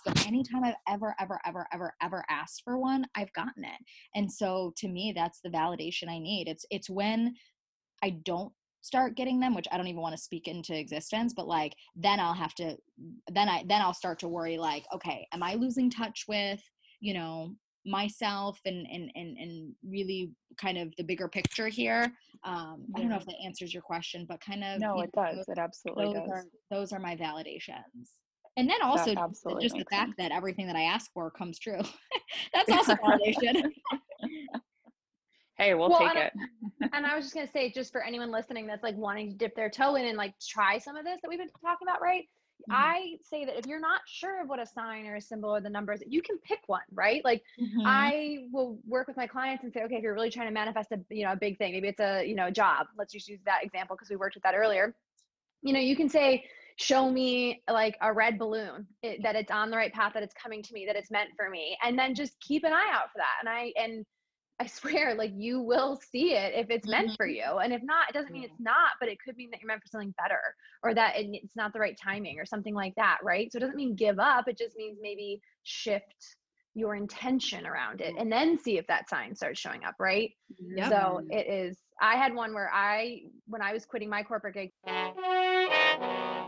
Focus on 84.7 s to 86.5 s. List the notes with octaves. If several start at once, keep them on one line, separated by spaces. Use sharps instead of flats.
D3 F#3
F#4
F2 D3 E3 D#4 C5 D#5
D#2 F#3 B3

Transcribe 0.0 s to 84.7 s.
but anytime i've ever ever ever ever ever asked for one i've gotten it and so to me that's the validation i need it's it's when i don't start getting them which i don't even want to speak into existence but like then i'll have to then i then i'll start to worry like okay am i losing touch with you know myself and and and, and really kind of the bigger picture here. Um, I don't know if that answers your question, but kind of no, it know, does. It absolutely those does. are those are my validations. And then also just, the fact sense. that everything that I ask for comes true. That's also validation. Hey, we'll Well, take and it. and I was just gonna say, just for anyone listening that's like wanting to dip their toe in and like try some of this that we've been talking about, right? Mhm. I say that if you're not sure of what a sign or a symbol or the numbers, you can pick one, right? Like Mhm. I will work with my clients and say, okay, if you're really trying to manifest a you know a big thing, maybe it's a you know a job. Let's just use that example because we worked with that earlier. You know, you can say, show me like a red balloon it, that it's on the right path, that it's coming to me, that it's meant for me, and then just keep an eye out for that. And I and I swear, like you will see it if it's meant for mm-hmm. you, and if not, it doesn't mean it's not, but it could mean that you're meant for something better, or that it's not the right timing, or something like that, right? So it doesn't mean give up. It just means maybe shift your intention around it mm-hmm. and then see if that sign starts showing up right Yep. so it is i had one where i when i was quitting my corporate gig